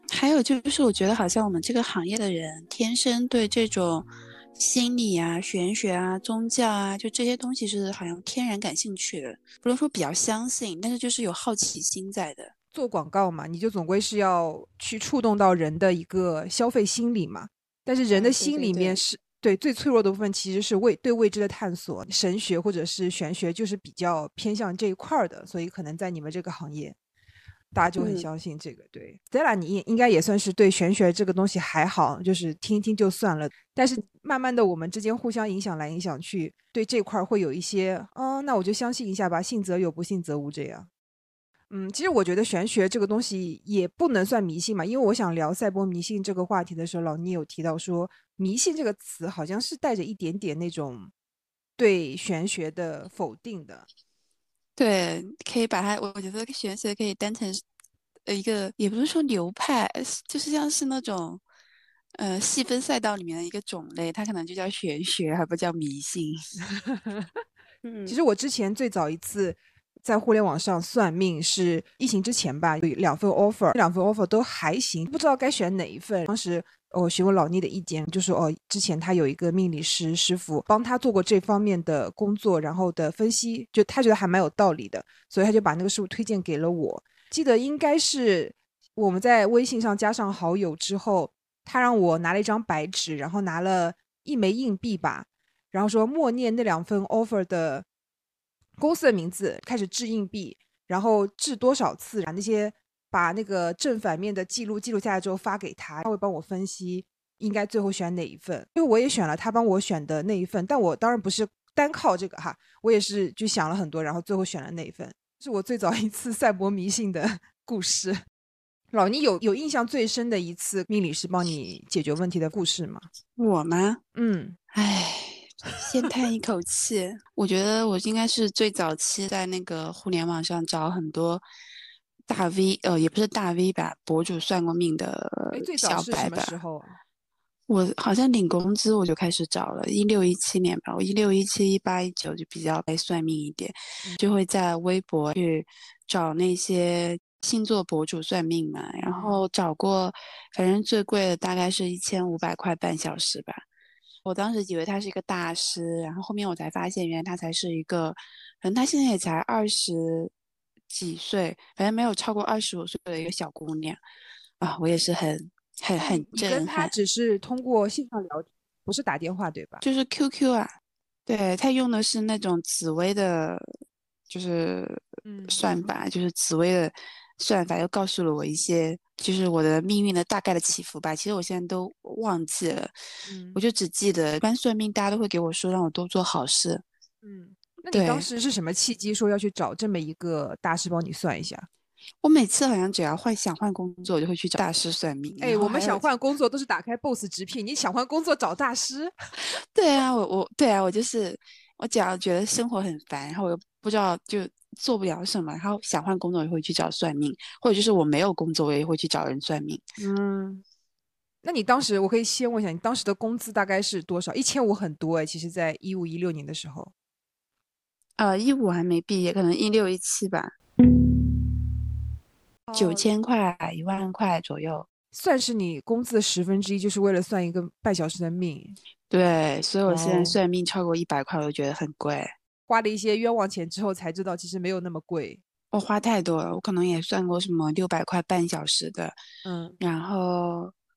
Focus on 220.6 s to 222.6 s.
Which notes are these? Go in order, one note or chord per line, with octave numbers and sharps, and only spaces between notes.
D1 B3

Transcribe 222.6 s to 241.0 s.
九千块一万块左右，算是你工资的十分之一，就是为了算一个半小时的命。对，所以我现在算命超过一百块，我都觉得很贵。花了一些冤枉钱之后，才知道其实没有那么贵。我花太多了，我可能也算过什么六百块半小时的，嗯，然后